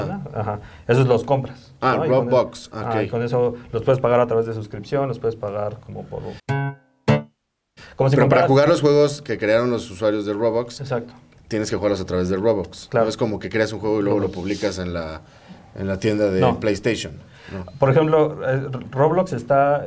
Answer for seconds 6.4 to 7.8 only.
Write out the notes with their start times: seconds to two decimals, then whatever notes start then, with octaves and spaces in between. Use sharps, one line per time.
6.49 C#3
7.08 D2 D3